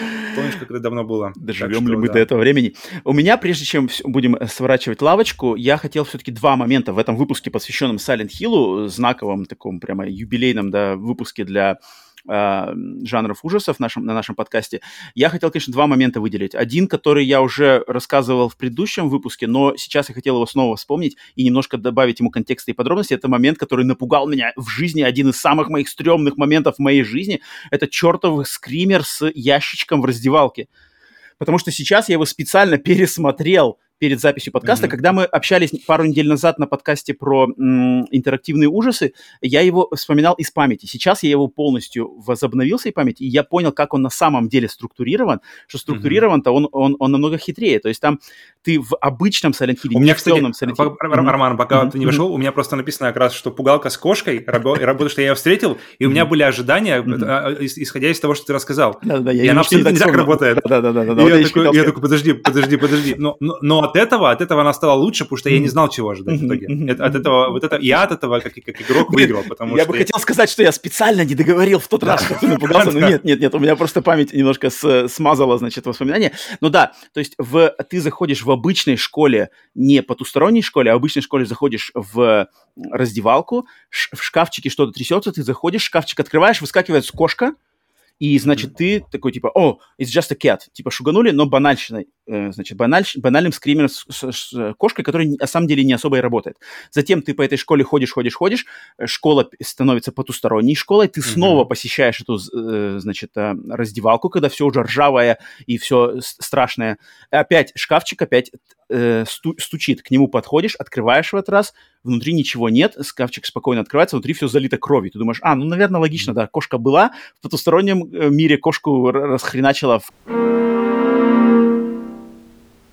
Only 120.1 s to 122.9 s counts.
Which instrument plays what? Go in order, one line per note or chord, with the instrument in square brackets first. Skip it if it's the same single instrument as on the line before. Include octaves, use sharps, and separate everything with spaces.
[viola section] E3 G3 A#3 C4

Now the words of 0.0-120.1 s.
Помнишь, как это давно было? Доживем что, ли мы да. до этого времени? У меня, прежде чем будем сворачивать лавочку, я хотел все-таки два момента в этом выпуске, посвященном Silent Hill, знаковом таком прямо юбилейном да, выпуске для э, жанров ужасов нашем, на нашем подкасте, я хотел, конечно, два момента выделить. Один, который я уже рассказывал в предыдущем выпуске, но сейчас я хотел его снова вспомнить и немножко добавить ему контекста и подробности. Это момент, который напугал меня в жизни, один из самых моих стрёмных моментов в моей жизни. Это чертов скример с ящичком в раздевалке. Потому что сейчас я его специально пересмотрел перед записью подкаста, mm-hmm. когда мы общались пару недель назад на подкасте про м, интерактивные ужасы, я его вспоминал из памяти. Сейчас я его полностью возобновил своей памяти, и я понял, как он на самом деле структурирован, что структурирован-то он, он, он намного хитрее. То есть там ты в обычном Silent Hill, у меня, кстати, Silent Hill... Роман, пока mm-hmm. ты не вошел, у меня просто написано как раз, что пугалка с кошкой, работа, что я ее встретил, и у меня были ожидания, исходя из того, что ты рассказал. Да-да, и она абсолютно не так работает. Да-да-да. Я такой, подожди, подожди, подожди. Но от этого, от этого она стала лучше, потому что я не знал, чего ожидать в итоге. От, этого, вот это, я от этого, как, как игрок, выиграл, потому я что... бы хотел сказать, что я специально не договорил в тот раз, что ты напугался, но нет, нет, нет, у меня просто память немножко смазала, значит, воспоминания. Ну да, то есть в, ты заходишь в обычной школе, не потусторонней школе, а в обычной школе заходишь в раздевалку, в шкафчике что-то трясется, ты заходишь, шкафчик открываешь, выскакивает кошка, и, значит, ты такой, типа, о, it's just a cat. Типа, шуганули, но банальщиной. Э, значит, баналь, банальным скримером с, с, с кошкой, который на самом деле не особо и работает. Затем ты по этой школе ходишь, ходишь, ходишь, э, школа становится потусторонней школой, ты mm-hmm. снова посещаешь эту, э, значит, раздевалку, когда все уже ржавое и все страшное. Опять шкафчик, опять сту, стучит, к нему подходишь, открываешь в этот раз, внутри ничего нет, шкафчик спокойно открывается, внутри все залито кровью. Ты думаешь, а, ну, наверное, логично, да, кошка была, в потустороннем мире кошку расхреначила в